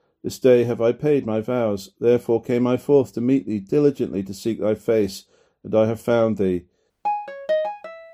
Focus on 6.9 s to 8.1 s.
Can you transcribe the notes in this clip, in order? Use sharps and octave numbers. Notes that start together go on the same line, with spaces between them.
G#5
C#5
D#5
G#5
E5